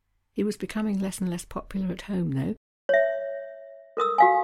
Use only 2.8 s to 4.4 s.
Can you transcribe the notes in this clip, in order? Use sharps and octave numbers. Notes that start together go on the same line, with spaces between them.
C#5 E5
A4 A#4 D#6 E6
F#4 F5 G#5